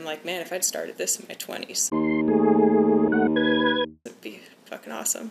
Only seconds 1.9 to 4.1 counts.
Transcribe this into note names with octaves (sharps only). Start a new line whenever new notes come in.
D#2 C6
A3 G#4
A3 F#5
B4 G#6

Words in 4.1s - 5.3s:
it'd be fucking awesome.